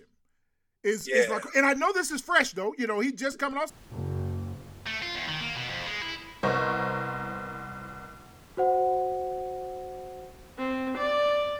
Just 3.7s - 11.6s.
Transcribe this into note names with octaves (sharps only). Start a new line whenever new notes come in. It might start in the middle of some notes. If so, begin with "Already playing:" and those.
F#1
A3
F4
E2
D#3
A#3
B2
F2
G#3
E4
C2 B3 A#4 C5 D#5 C#6
F#4 C5 F#5
C4
D5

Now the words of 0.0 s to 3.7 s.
him? Is, is like, and I know this is fresh though. You know, he just coming off